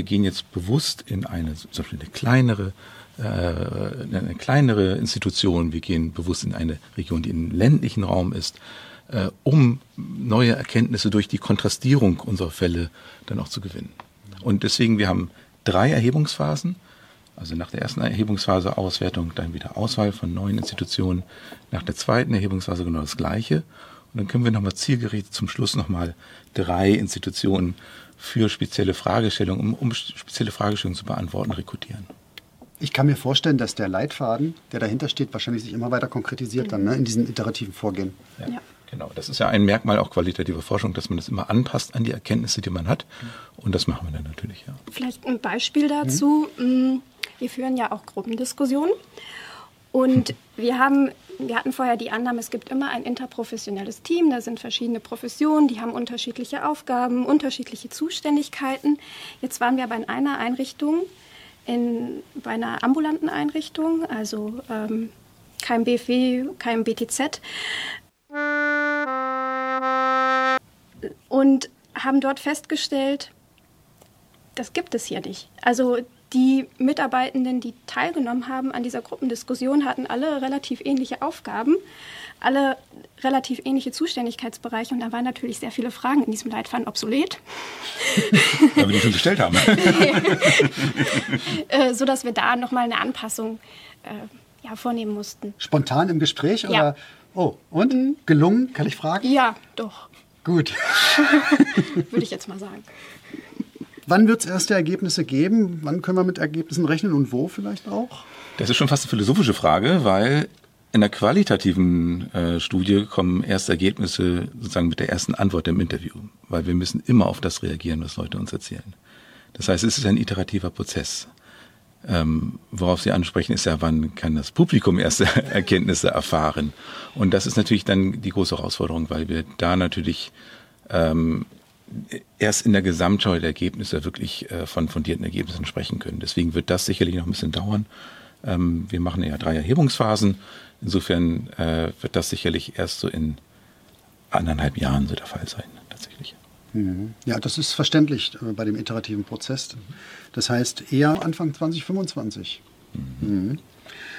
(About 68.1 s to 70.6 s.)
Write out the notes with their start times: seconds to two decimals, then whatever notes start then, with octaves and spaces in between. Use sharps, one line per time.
68.32 D4
69.06 C4
69.80 C4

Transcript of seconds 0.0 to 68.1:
gehen jetzt bewusst in eine zum Beispiel eine kleinere äh, eine kleinere Institution, wir gehen bewusst in eine Region, die im ländlichen Raum ist, äh, um neue Erkenntnisse durch die Kontrastierung unserer Fälle dann auch zu gewinnen. Und deswegen, wir haben drei Erhebungsphasen. Also nach der ersten Erhebungsphase Auswertung, dann wieder Auswahl von neuen Institutionen. Nach der zweiten Erhebungsphase genau das Gleiche. Und dann können wir nochmal zielgerichtet zum Schluss nochmal drei Institutionen für spezielle Fragestellungen, um, um spezielle Fragestellungen zu beantworten, rekrutieren. Ich kann mir vorstellen, dass der Leitfaden, der dahinter steht, wahrscheinlich sich immer weiter konkretisiert mhm. dann ne, in diesen iterativen Vorgehen. Ja, ja. Genau, das ist ja ein Merkmal auch qualitativer Forschung, dass man das immer anpasst an die Erkenntnisse, die man hat. Und das machen wir dann natürlich, ja. Vielleicht ein Beispiel dazu. Mhm. Wir führen ja auch Gruppendiskussionen. Und wir haben, wir hatten vorher die Annahme, es gibt immer ein interprofessionelles Team, da sind verschiedene Professionen, die haben unterschiedliche Aufgaben, unterschiedliche Zuständigkeiten. Jetzt waren wir aber in einer Einrichtung, in, bei einer ambulanten Einrichtung, also ähm, kein BFW, kein BTZ,